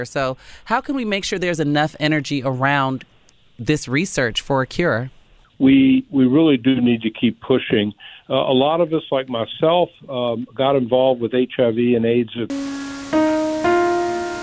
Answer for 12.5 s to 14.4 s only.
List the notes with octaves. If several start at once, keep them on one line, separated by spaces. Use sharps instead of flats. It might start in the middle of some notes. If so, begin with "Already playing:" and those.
Already playing: C#4
D#4
F4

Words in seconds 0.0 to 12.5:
So, how can we make sure there's enough energy around this research for a cure? We, we really do need to keep pushing. Uh, a lot of us, like myself, um, got involved with HIV and AIDS at